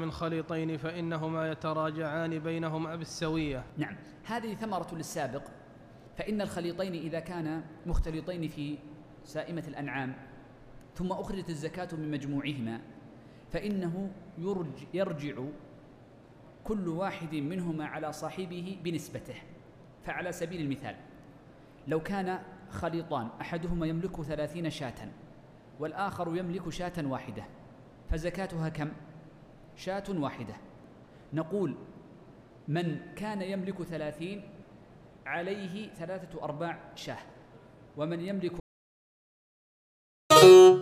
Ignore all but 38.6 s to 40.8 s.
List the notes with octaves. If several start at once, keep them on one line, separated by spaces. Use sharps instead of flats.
D#4
A#4
F#3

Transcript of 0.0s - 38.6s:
من خليطين فإنهما يتراجعان بينهما بالسوية. نعم. هذه ثمرة للسابق. فإن الخليطين إذا كانا مختلطين في سائمة الأنعام ثم أخرجت الزكاة من مجموعهما فإنه يرجع كل واحد منهما على صاحبه بنسبته. فعلى سبيل المثال لو كان خليطان أحدهما يملك ثلاثين شاة والآخر يملك شاة واحدة. فزكاتها كم؟ شاة واحدة. نقول من كان يملك ثلاثين عليه ثلاثة أرباع شاة ومن يملك